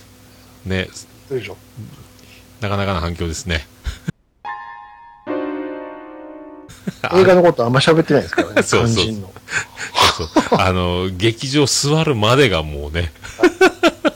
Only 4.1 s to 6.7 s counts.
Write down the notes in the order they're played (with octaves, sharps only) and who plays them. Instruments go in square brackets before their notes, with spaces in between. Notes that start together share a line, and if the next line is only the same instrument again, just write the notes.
[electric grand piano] G#5 A#5 C6 A6
D4 D#4 F4 F#4 C5 D5